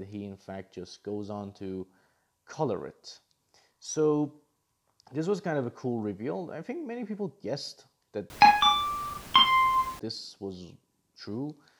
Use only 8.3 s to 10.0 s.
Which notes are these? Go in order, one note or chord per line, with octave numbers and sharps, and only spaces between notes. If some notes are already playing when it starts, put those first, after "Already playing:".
G#5
D6
C6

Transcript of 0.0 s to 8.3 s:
he in fact just goes on to color it. So, this was kind of a cool reveal. I think many people guessed that